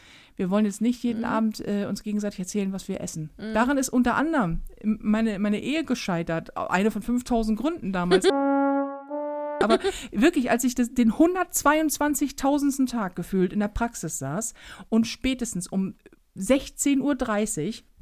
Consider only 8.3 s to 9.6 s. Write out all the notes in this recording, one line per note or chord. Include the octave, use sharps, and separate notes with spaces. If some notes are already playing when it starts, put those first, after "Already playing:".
Already playing: C#4
D4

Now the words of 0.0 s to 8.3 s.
wir wollen jetzt nicht jeden Abend äh, uns gegenseitig erzählen, was wir essen. Daran ist unter anderem meine, meine Ehe gescheitert. Eine von 5000 Gründen damals.